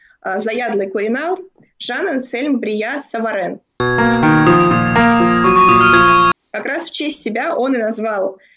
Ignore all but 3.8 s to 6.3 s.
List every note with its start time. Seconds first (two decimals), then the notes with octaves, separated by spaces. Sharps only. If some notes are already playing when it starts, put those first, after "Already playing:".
Already playing: B2 G#6
3.98 A#3
4.23 D#3
4.47 F3 D#6
4.71 A#2
4.96 A#3
5.20 F3
5.44 F#3 C#6
5.56 C#6
5.68 A#2 D#6
5.81 F6
5.93 F3 G#6